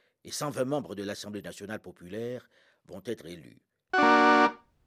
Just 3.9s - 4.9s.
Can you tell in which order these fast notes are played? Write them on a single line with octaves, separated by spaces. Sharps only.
F#4 D4 A#3